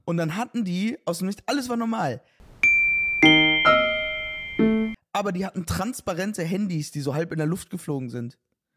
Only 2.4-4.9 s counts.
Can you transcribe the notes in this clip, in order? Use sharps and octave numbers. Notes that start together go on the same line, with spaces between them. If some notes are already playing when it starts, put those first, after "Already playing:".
D7
D#3 C7 G7
D#5 E6 F6
A3